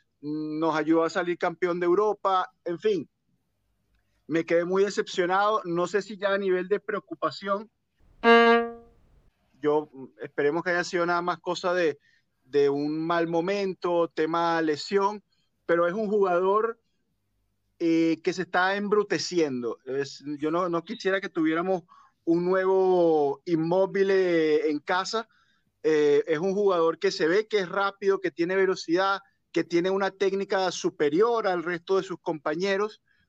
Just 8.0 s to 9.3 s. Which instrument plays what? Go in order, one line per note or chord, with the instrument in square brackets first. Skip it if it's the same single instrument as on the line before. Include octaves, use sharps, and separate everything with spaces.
[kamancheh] A#3